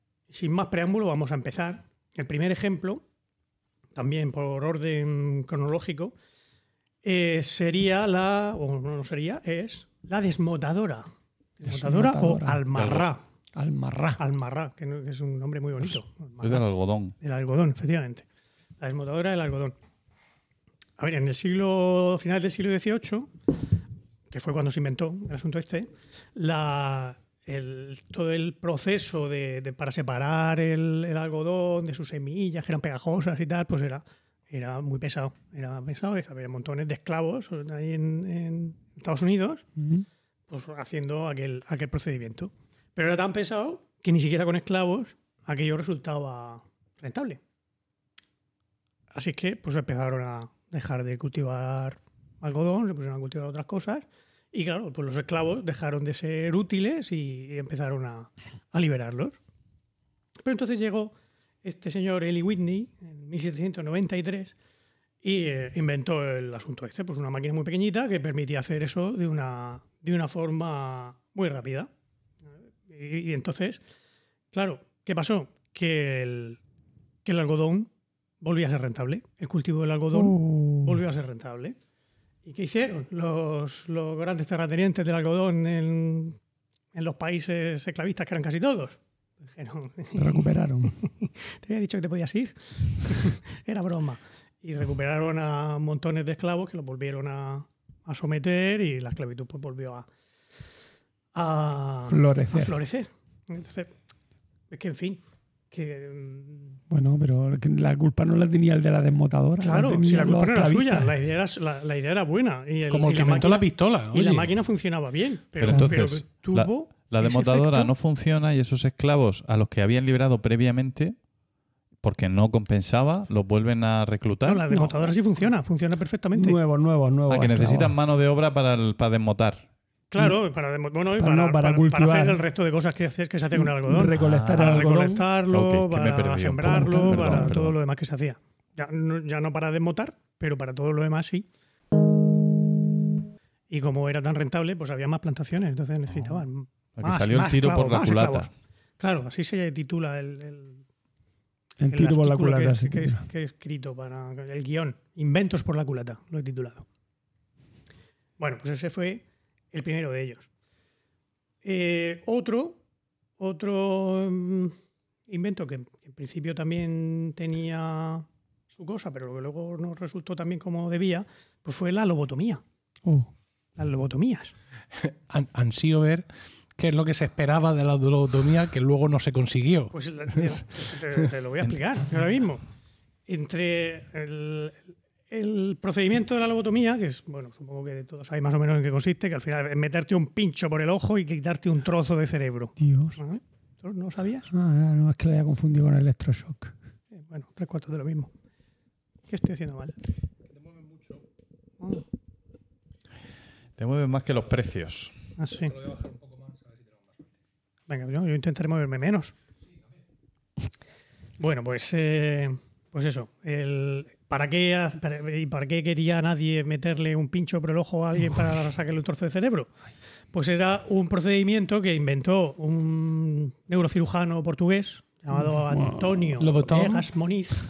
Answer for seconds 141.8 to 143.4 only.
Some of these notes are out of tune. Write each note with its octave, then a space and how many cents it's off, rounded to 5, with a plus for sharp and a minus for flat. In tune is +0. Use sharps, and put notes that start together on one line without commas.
D#3 +0 G#3 +0